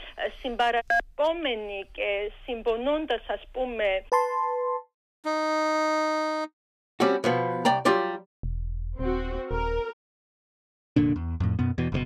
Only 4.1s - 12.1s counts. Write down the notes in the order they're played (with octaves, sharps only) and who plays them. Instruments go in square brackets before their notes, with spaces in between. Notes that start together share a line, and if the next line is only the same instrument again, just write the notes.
[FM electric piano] B4 A5 C6
[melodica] D#4
[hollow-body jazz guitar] G3 C4 C#4 F#4
B2 F3 B3
C2 D5 G5 A#5
F#3 G3 F4 G4 D5
[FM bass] E1
[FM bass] D#1 [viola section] C4 F#4
[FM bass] D#1 [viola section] A#4
[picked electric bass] F1 A#2 D3 D4
E2
F2 A2
F#2 B2 B3
E2 B2
F#1 G2 B2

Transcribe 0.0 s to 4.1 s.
ε, συμπαρακόμενοι και συμπονώντας ας πούμε